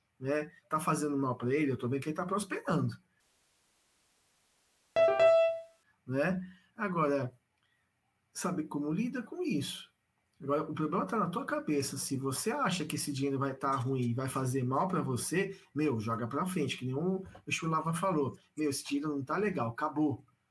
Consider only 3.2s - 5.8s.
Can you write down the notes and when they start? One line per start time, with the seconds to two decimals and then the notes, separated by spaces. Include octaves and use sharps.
4.96 E5
5.08 G4
5.20 E5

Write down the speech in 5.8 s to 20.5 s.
Né? Agora, sabe como lida com isso. Agora, o problema está na tua cabeça. Se você acha que esse dinheiro vai estar tá ruim, vai fazer mal para você, meu, joga para frente, que nenhum o Chulava falou. Meu, esse dinheiro não tá legal, acabou.